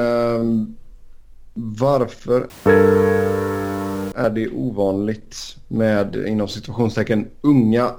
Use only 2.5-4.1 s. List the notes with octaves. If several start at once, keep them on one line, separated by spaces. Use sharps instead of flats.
G2 A4 A#4 G#6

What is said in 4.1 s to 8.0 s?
är det ovanligt med inom situationstecken unga